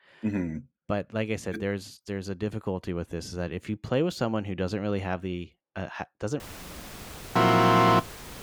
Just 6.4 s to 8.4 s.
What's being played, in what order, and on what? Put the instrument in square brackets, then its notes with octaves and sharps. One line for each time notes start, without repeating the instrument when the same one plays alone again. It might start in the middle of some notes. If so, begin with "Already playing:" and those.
[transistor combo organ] A#2 F3 F#3 C4 E4